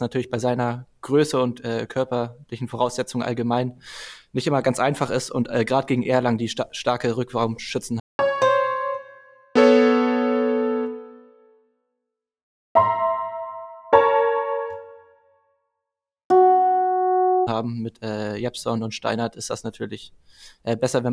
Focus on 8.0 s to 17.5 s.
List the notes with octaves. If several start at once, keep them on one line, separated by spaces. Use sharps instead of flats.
C#5
C5
B3 A4 C#5
E5 A#5 C6
A#4 C#5 A5 A#5
F#4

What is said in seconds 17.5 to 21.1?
haben mit äh, Jepson und Steinert, ist das natürlich äh, besser, wenn